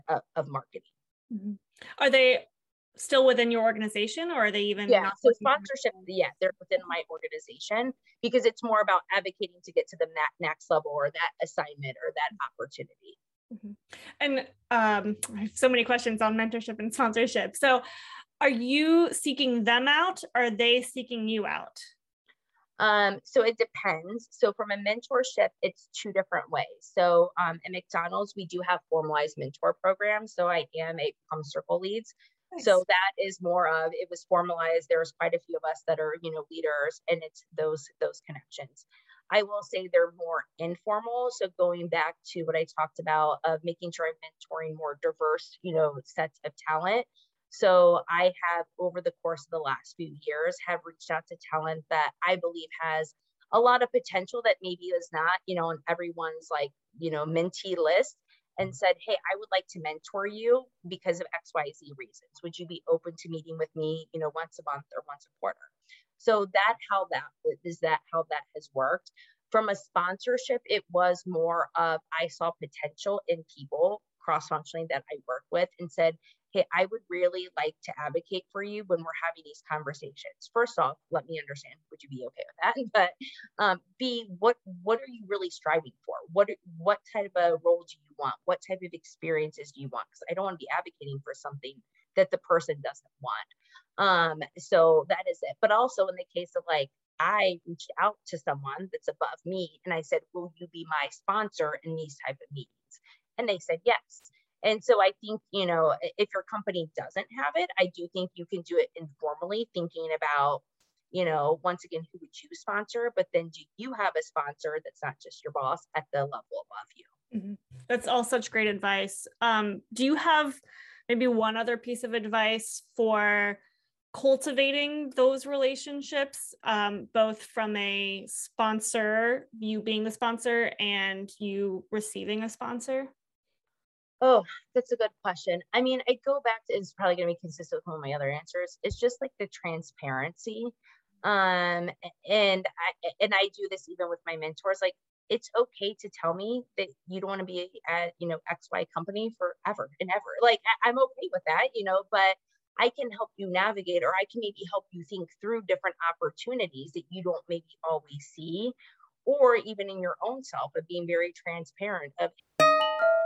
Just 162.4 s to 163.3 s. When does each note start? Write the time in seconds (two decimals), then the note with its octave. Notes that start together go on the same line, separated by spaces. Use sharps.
162.60 D#5
162.80 A5 F#7
162.99 E5 F6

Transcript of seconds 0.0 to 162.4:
of, of marketing Mm-hmm. Are they still within your organization or are they even yeah so sponsorship yeah they're within my organization because it's more about advocating to get to the next level or that assignment or that opportunity mm-hmm. and um, i have so many questions on mentorship and sponsorship so are you seeking them out or are they seeking you out um, so it depends. So from a mentorship, it's two different ways. So um, at McDonald's, we do have formalized mentor programs. So I am a Become Circle Leads. Nice. So that is more of it was formalized. There's quite a few of us that are you know leaders, and it's those those connections. I will say they're more informal. So going back to what I talked about of making sure I'm mentoring more diverse, you know, sets of talent. So I have over the course of the last few years have reached out to talent that I believe has a lot of potential that maybe is not, you know, on everyone's like, you know, mentee list and mm-hmm. said, Hey, I would like to mentor you because of XYZ reasons. Would you be open to meeting with me, you know, once a month or once a quarter? So that how that is that how that has worked. From a sponsorship, it was more of I saw potential in people cross functionally that I work with and said, hey, I would really like to advocate for you when we're having these conversations. First off, let me understand. Would you be okay with that? But um, B, what what are you really striving for? What what type of a role do you want? What type of experiences do you want? Because I don't want to be advocating for something that the person doesn't want. Um, so that is it. But also in the case of like I reached out to someone that's above me and I said, Will you be my sponsor in these type of meetings? And they said yes. And so I think, you know, if your company doesn't have it, I do think you can do it informally, thinking about, you know, once again, who would you sponsor? But then do you have a sponsor that's not just your boss at the level above you? Mm-hmm. That's all such great advice. Um, do you have maybe one other piece of advice for cultivating those relationships, um, both from a sponsor, you being the sponsor, and you receiving a sponsor? Oh, that's a good question. I mean, I go back to it's probably going to be consistent with one of my other answers. It's just like the transparency. Um, and I and I do this even with my mentors. Like it's okay to tell me that you don't want to be at you know xy company forever and ever like I, i'm okay with that you know but i can help you navigate or i can maybe help you think through different opportunities that you don't maybe always see or even in your own self of being very transparent of